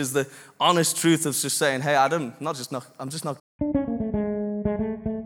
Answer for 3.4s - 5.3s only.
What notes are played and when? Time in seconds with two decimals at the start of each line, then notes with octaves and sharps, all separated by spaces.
3.61 D4
3.75 C#4
3.88 A#3
4.00 A3
4.14 G#3
4.65 G#3
4.79 A3
5.06 A3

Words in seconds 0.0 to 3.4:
as the honest truth of just saying, hey, Adam, not just not, I'm just not